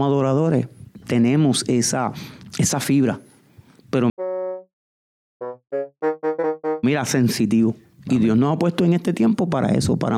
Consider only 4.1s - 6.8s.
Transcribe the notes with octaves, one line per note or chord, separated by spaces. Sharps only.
F#3
B2
C#3
D#3
D#3
E3
D#3
D#3